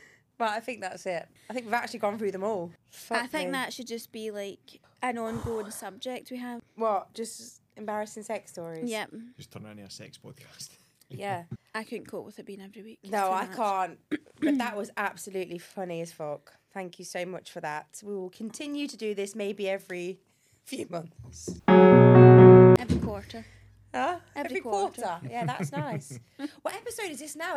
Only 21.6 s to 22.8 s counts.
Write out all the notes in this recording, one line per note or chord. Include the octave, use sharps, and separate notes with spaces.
F#3 G#4
B2
B2 F#4
F#3